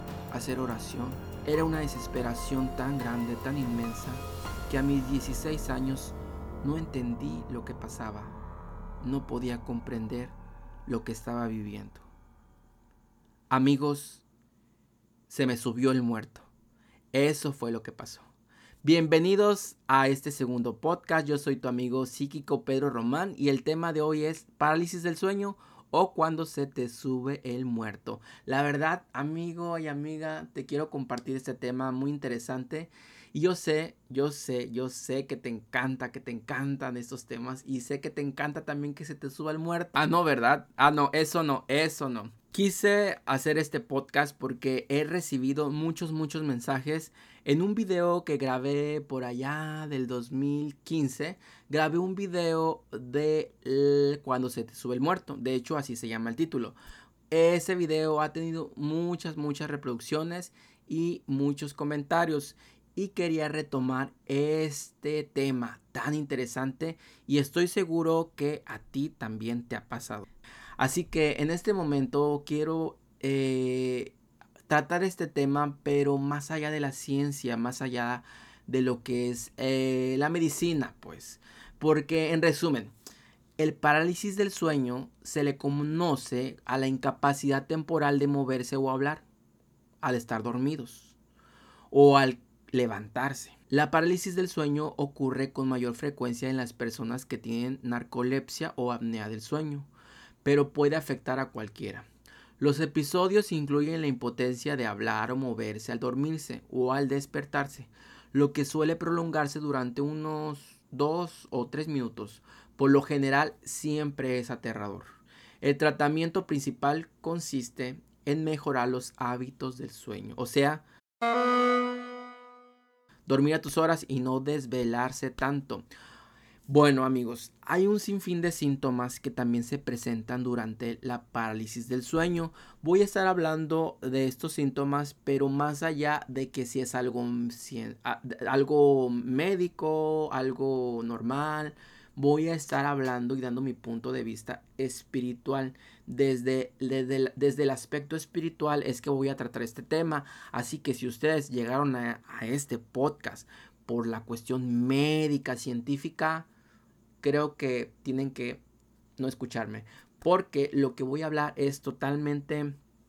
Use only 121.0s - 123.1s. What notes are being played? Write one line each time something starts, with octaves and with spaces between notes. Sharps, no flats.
A#3
B3